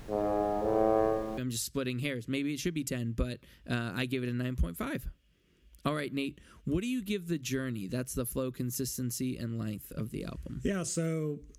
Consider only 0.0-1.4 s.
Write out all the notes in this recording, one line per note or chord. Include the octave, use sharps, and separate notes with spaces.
G#2
A2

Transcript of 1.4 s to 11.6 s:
I'm just splitting hairs. Maybe it should be 10, but uh, I give it a 9.5. All right, Nate, what do you give the journey? That's the flow, consistency, and length of the album. Yeah, so